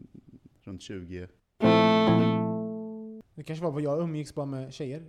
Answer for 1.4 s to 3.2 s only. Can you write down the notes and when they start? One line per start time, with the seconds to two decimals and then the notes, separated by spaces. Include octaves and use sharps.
1.63 A#2 F3 A3 C4 E4
2.07 A#2 F3 C4 E4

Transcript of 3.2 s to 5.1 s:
Det kanske var vad jag umgicks bara med tjejer.